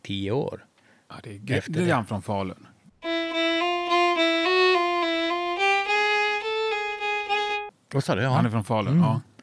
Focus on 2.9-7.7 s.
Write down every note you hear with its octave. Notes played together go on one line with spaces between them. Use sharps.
E4
E4
F4
F4
E4
F#4
F4
E4
F4
G4
G#4
A4
G#4
G#4
G#4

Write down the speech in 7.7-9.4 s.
Vad sa du? Ja. Han är från Falun, Mm. ja.